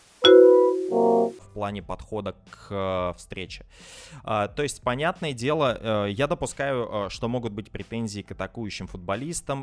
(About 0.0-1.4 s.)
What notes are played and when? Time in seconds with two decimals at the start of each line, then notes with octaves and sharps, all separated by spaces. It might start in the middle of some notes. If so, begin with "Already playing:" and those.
0.24 E4 F#4 B4 C5
0.91 C3 F#3 A#3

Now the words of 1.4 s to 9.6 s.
в плане подхода к э, встрече. А, то есть, понятное дело, я допускаю, что могут быть претензии к атакующим футболистам